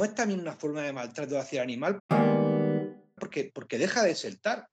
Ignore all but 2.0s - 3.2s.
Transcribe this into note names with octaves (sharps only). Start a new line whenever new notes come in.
D#3 G3 G#3 A#3 B3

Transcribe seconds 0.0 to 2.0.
es también una forma de maltrato hacia el animal